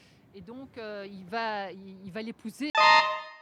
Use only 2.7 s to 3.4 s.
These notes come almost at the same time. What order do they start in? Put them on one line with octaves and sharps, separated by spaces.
A5 D#5 C6 A#5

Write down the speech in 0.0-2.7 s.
Et donc, euh, il va, l'épouser.